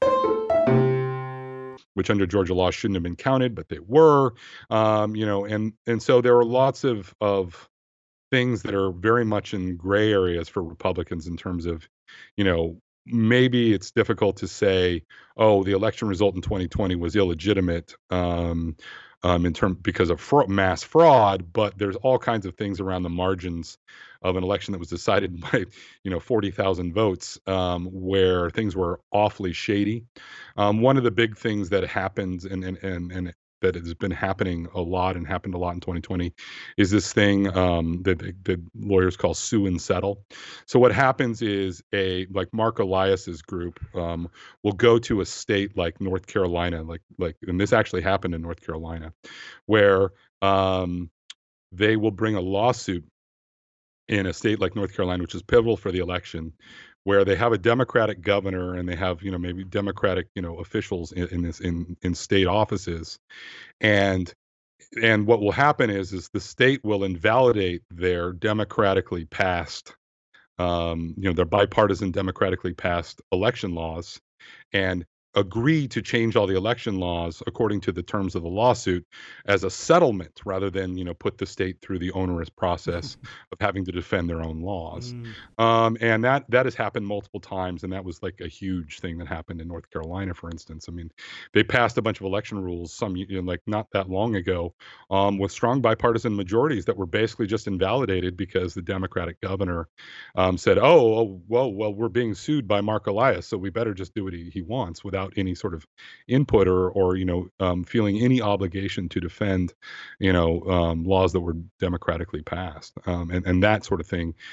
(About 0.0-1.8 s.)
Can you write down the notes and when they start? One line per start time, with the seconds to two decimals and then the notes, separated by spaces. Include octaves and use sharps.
0.02 C5
0.24 A4
0.50 E5
0.67 C3